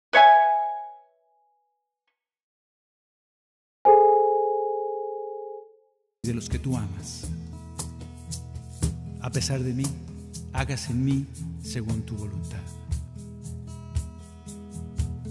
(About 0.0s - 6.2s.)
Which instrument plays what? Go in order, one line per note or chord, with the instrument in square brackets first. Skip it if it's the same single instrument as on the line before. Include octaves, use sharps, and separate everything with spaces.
[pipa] B4 C#5 E5 G#5
[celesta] G#4 A4 C5 G#5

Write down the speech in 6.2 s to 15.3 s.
de los que tú amas. A pesar de mí, hagas en mí según tu voluntad.